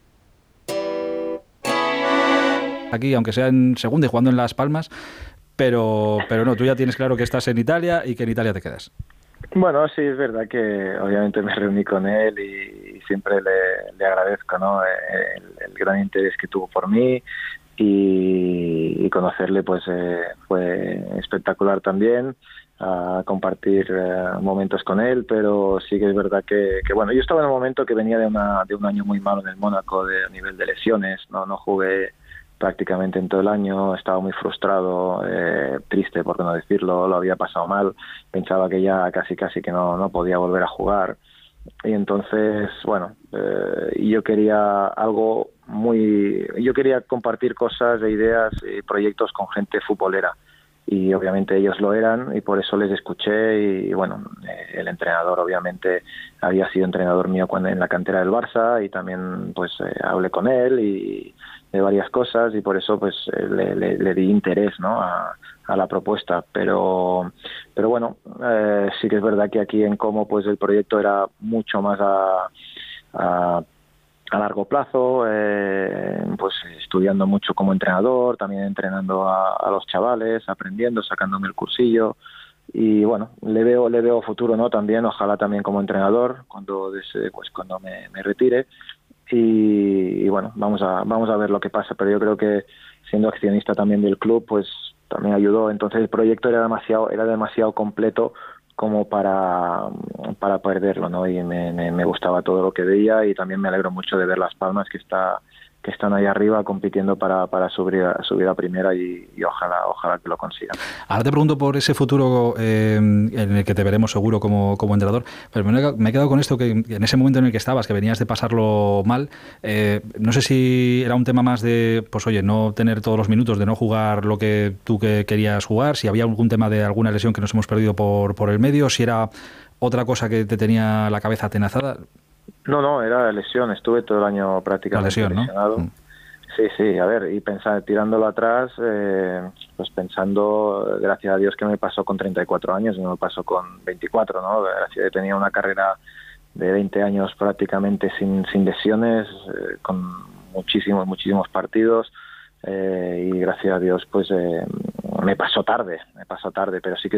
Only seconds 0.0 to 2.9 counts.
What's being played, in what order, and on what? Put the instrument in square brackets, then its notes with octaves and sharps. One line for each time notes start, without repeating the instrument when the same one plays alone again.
[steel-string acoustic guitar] E3 G3 B3
[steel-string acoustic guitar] D3 B3 A5 [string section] C#4 E4 [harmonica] G#4 C#5
[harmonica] D4 F#4 D5